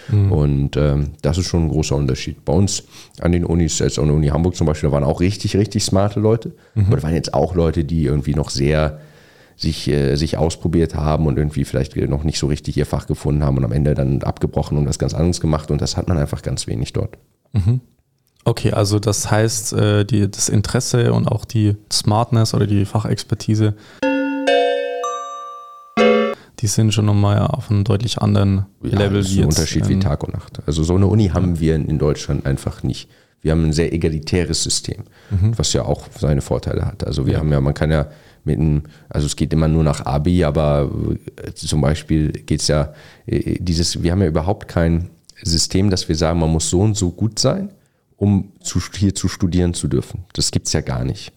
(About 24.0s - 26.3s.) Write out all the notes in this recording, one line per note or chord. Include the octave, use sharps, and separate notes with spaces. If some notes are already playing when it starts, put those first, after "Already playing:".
C#4 C5
B4 C#5 F5 G6
D6
A3 G4 G#4 B4 C#5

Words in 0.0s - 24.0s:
Mhm. Und ähm, das ist schon ein großer Unterschied. Bei uns an den Unis, jetzt an der Uni Hamburg zum Beispiel, da waren auch richtig, richtig smarte Leute. Mhm. Aber da waren jetzt auch Leute, die irgendwie noch sehr sich, äh, sich ausprobiert haben und irgendwie vielleicht noch nicht so richtig ihr Fach gefunden haben und am Ende dann abgebrochen und was ganz anderes gemacht und das hat man einfach ganz wenig dort. Mhm. Okay, also das heißt, äh, die, das Interesse und auch die Smartness oder die Fachexpertise,